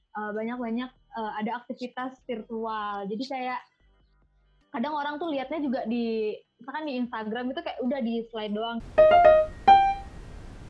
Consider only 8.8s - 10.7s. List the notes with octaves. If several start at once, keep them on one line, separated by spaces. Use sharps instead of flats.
D#5
F5
D#5
G5